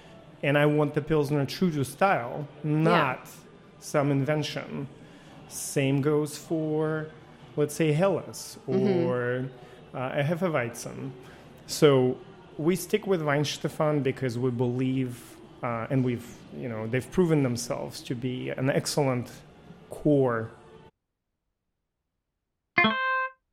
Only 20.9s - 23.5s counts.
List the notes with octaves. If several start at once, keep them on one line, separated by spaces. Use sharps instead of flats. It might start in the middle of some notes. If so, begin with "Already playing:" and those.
F4
A3
C5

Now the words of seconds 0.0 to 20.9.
And I want the Pilsner true to style, not some invention. Same goes for, let's say, Helles or uh, a Hefeweizen. So we stick with Weihenstephan because we believe, uh, and we've, you know, they've proven themselves to be an excellent core